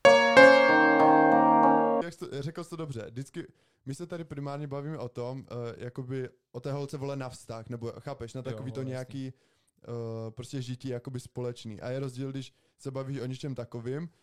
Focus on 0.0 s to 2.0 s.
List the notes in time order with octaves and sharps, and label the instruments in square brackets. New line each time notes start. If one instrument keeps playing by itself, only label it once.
[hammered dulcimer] A#3 [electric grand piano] C#5
[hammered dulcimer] C#4 [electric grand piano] C5
[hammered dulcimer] D#3
D#3
A#3
C#4